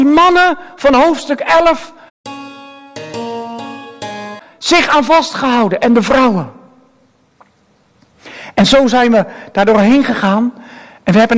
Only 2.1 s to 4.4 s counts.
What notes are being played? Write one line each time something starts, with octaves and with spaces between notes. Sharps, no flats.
C#4
D#3
A#3
C#4
G#3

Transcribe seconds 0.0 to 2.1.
mannen van hoofdstuk 11